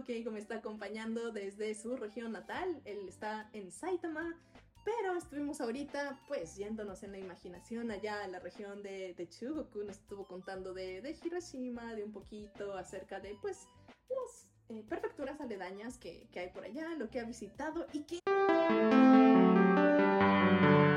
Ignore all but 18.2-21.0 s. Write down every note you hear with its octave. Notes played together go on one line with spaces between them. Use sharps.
G4
E4
A3
C4
A3
F#3
G4
D4
G3
G2
F#3
D3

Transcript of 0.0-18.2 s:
Keigo me está acompañando desde su región natal. Él está en Saitama. Pero estuvimos ahorita, pues, yéndonos en la imaginación allá a la región de, de Chugoku. Nos estuvo contando de, de Hiroshima, de un poquito acerca de, pues, las eh, prefecturas aledañas que, que hay por allá, lo que ha visitado y que